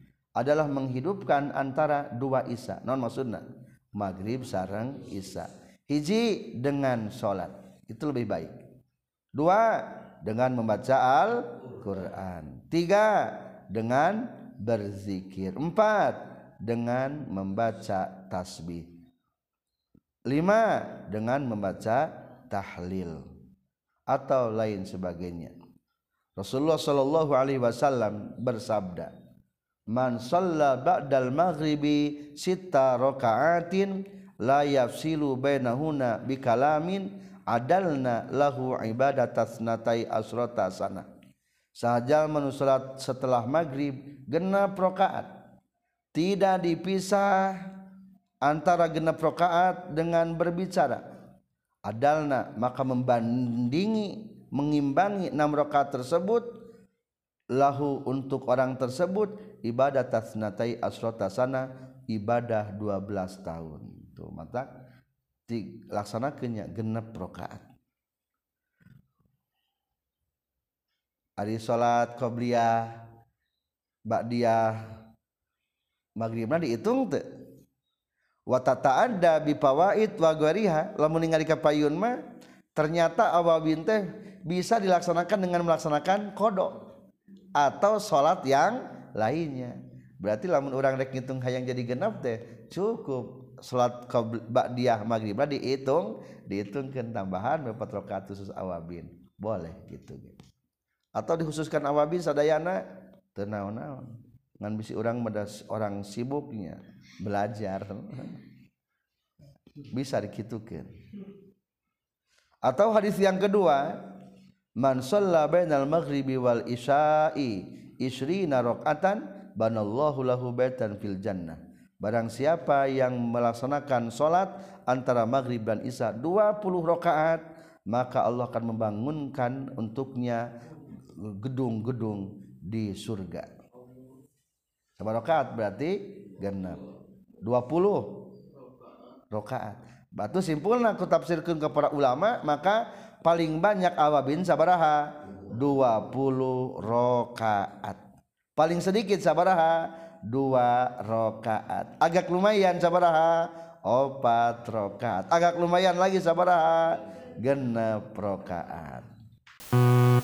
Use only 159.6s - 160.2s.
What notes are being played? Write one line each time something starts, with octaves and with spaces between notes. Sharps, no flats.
B2